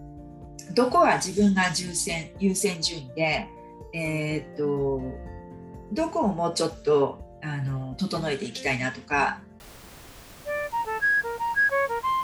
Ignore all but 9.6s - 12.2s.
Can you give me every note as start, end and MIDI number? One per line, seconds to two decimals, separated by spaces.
10.46 10.66 74
10.72 10.84 82
10.86 11.00 69
11.01 11.20 92
11.23 11.36 70
11.39 11.55 82
11.55 11.70 92
11.70 11.88 73
11.88 11.98 70
12.03 12.21 84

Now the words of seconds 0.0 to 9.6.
どこは自分が優先優先順位で、えー、っとどこをもうちょっとあの整えていきたいなとか、